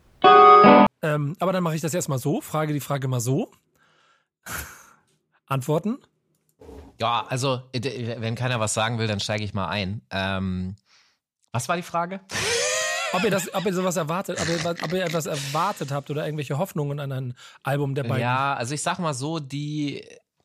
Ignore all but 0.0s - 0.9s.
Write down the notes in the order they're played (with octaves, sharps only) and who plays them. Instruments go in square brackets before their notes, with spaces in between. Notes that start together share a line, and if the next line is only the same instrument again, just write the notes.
[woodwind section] G3 G#4 D#6 [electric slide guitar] F#4
[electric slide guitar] G#3 B3 D4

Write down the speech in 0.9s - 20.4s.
Ähm, aber dann mache ich das erstmal so, frage die Frage mal so. Antworten? Ja, also, wenn keiner was sagen will, dann steige ich mal ein. Ähm, was war die Frage? ob ihr das, ob ihr sowas erwartet, ob ihr, ob ihr etwas erwartet habt oder irgendwelche Hoffnungen an ein Album der beiden. Ja, also ich sag mal so, die,